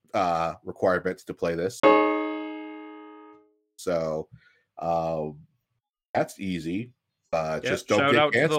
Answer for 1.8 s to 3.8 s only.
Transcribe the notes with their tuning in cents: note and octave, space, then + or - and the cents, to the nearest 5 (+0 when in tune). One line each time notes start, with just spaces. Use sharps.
D#4 +0 G#4 +25 C#5 -25